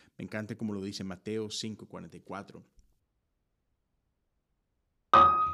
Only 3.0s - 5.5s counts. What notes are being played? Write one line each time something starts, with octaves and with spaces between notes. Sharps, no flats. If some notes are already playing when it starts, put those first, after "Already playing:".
D#6